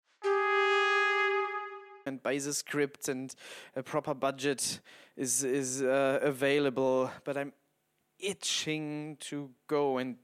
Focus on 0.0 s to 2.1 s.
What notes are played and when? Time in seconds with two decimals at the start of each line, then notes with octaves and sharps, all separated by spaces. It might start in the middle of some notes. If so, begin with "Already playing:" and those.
0.24 G4 G#4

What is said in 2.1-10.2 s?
and buys a script and a proper budget is is uh, available. But I'm itching to go and